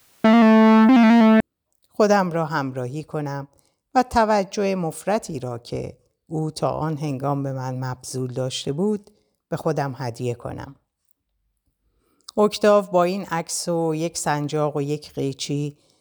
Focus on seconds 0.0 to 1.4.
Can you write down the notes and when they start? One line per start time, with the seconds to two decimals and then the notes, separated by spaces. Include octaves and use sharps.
0.24 A3
0.33 A#3
0.42 A3
0.89 C4
0.96 A#3
1.03 A3
1.10 A#3
1.21 A3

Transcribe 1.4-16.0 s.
خودم را همراهی کنم و توجه مفرتی را که او تا آن هنگام به من مبذول داشته بود به خودم هدیه کنم. اکتاف با این عکس و یک سنجاق و یک قیچی